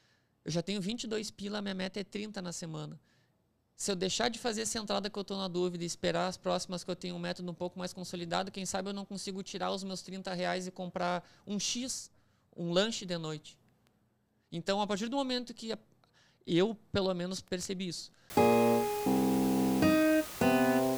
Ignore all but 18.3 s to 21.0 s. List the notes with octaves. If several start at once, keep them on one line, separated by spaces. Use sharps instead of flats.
A#2 G#4
C2
D#4
C3 B3